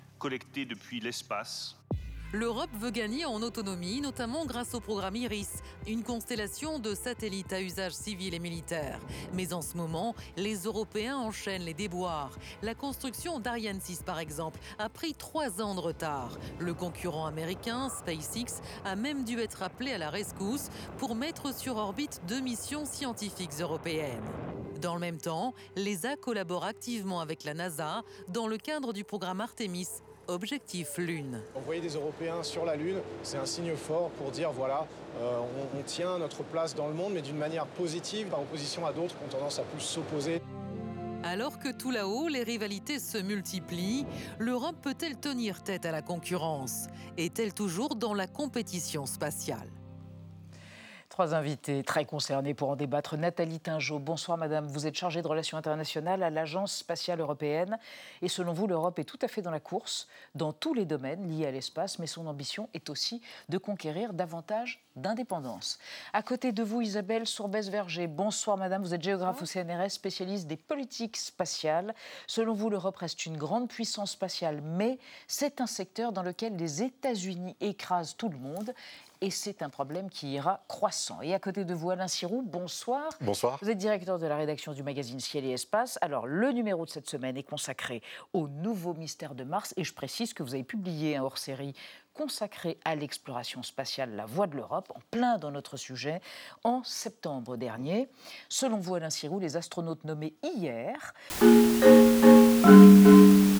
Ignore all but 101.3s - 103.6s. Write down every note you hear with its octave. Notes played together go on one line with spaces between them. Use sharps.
A#3 F4 G#4
A#3 D#4 G#4 C5
A#3 D#4 G#4 C5
G3 D4 G#4
G3 D4 G#4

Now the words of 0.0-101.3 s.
collectées depuis l'espace. L'Europe veut gagner en autonomie, notamment grâce au programme IRIS, une constellation de satellites à usage civil et militaire. Mais en ce moment, les Européens enchaînent les déboires. La construction d'Ariane 6, par exemple, a pris trois ans de retard. Le concurrent américain, SpaceX, a même dû être appelé à la rescousse pour mettre sur orbite deux missions scientifiques européennes. Dans le même temps, l'ESA collabore activement avec la NASA dans le cadre du programme Artemis Objectif Lune. Envoyer des Européens sur la Lune, c'est un signe fort pour dire voilà, euh, on, on, tient notre place dans le monde, mais d'une manière positive, par opposition à d'autres qui ont tendance à plus s'opposer. Alors que tout là-haut, les rivalités se multiplient, l'Europe peut-elle tenir tête à la concurrence? Est-elle toujours dans la compétition spatiale? Trois invités très concernés pour en débattre. Nathalie Tingeau, bonsoir madame. Vous êtes chargée de relations internationales à l'Agence spatiale européenne. Et selon vous, l'Europe est tout à fait dans la course, dans tous les domaines liés à l'espace, mais son ambition est aussi de conquérir davantage d'indépendance. À côté de vous, Isabelle Sourbès-Verger, bonsoir madame. Vous êtes géographe au CNRS, spécialiste des politiques spatiales. Selon vous, l'Europe reste une grande puissance spatiale, mais c'est un secteur dans lequel les États-Unis écrasent tout le monde et c'est un problème qui ira croissant. Et à côté de vous, Alain Sirou, bonsoir. Bonsoir. Vous êtes directeur de la rédaction du magazine Ciel et Espace. Alors, le numéro de cette semaine est consacré au nouveau mystère de Mars et je précise que vous avez publié un hors-série consacré à l'exploration spatiale La Voie de l'Europe, en plein dans notre sujet, en septembre dernier. Selon vous, Alain Sirou, les astronautes nommés hier